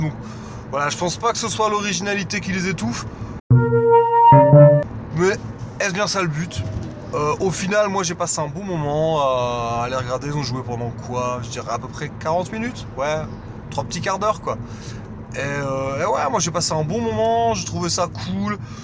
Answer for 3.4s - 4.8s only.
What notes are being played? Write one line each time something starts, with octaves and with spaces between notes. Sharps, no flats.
B2 A#4
A#4
A#5
A#5
C#3 D5
D3 D5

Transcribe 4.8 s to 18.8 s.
mais est-ce bien ça le but? Au final, moi j'ai passé un bon moment à aller regarder. Ils ont joué pendant quoi? Je dirais à peu près 40 minutes, ouais, trois petits quarts d'heure quoi. Et, et ouais, moi j'ai passé un bon moment, j'ai trouvé ça cool.